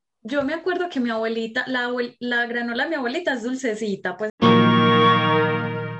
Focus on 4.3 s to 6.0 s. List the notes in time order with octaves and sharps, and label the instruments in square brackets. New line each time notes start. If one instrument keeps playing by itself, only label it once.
[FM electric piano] A#2 F3 F#3 [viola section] D#3 A#4 [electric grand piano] A#3 [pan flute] C#6